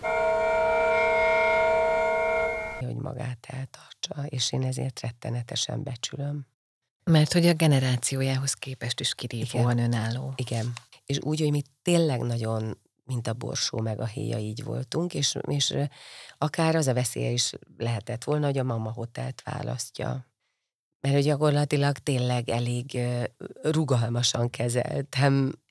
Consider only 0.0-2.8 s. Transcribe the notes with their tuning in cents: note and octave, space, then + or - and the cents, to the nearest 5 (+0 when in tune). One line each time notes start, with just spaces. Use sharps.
A3 -30 A#4 +0 F5 +40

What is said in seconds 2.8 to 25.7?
hogy magát eltartsa, és én ezért rettenetesen becsülöm. Mert hogy a generációjához képest is kirívóan Igen. önálló. Igen. És úgy, hogy mi tényleg nagyon mint a borsó meg a héja így voltunk, és, és akár az a veszélye is lehetett volna, hogy a mama hotelt választja. Mert hogy gyakorlatilag tényleg elég rugalmasan kezeltem